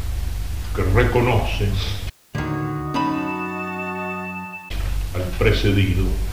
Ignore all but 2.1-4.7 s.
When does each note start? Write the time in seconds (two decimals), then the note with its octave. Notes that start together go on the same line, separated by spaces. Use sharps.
2.35 D2 A2 D3 D#3 F#4 D#5
2.94 F#2 C#4 D#4 A5 B5